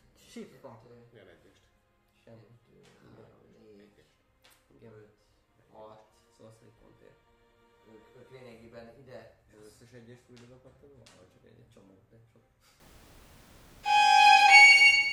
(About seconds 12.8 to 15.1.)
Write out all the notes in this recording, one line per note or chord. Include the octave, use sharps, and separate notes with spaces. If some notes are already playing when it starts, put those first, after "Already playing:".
G5 G#5
C#7 F7